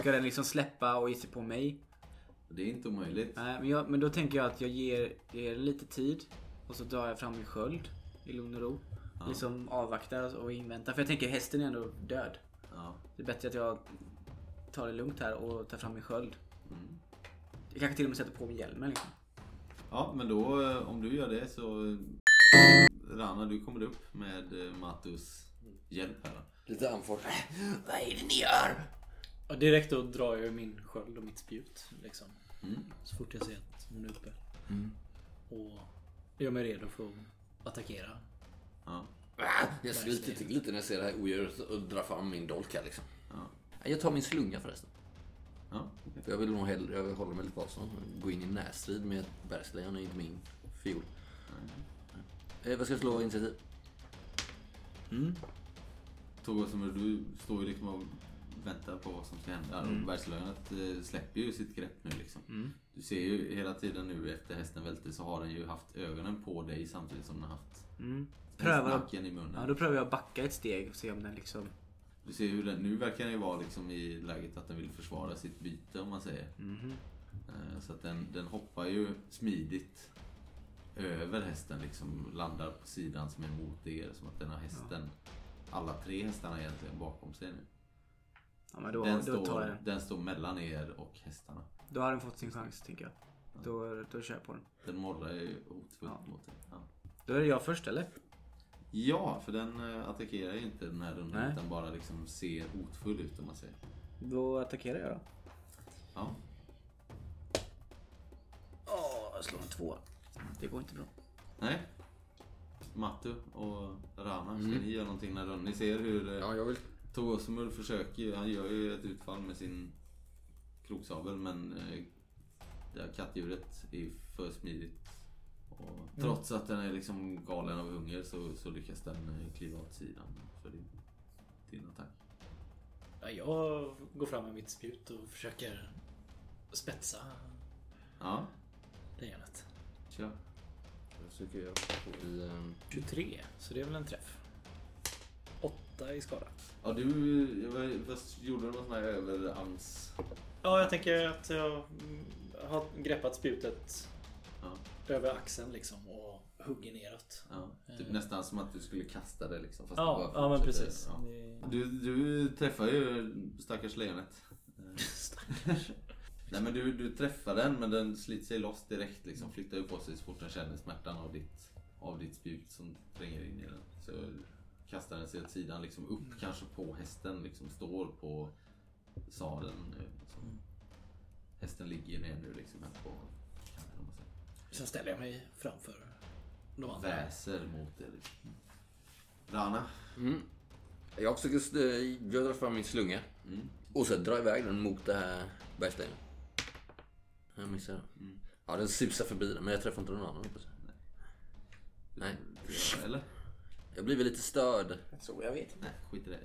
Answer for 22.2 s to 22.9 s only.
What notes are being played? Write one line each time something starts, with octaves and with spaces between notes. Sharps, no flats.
A6
A#6
F2 C#3 E3 B6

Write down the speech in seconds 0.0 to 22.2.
ska den liksom släppa och ge sig på mig? Det är inte omöjligt. Nej, men, jag, men då tänker jag att jag ger, ger lite tid. Och så drar jag fram min sköld i lugn och ro. Liksom avvaktar och inväntar. För jag tänker hästen är ändå död. Ja. Det är bättre att jag tar det lugnt här och tar fram min sköld. Mm. Jag kanske till och med sätter på mig hjälmen liksom. ja, men då eh, om du gör det så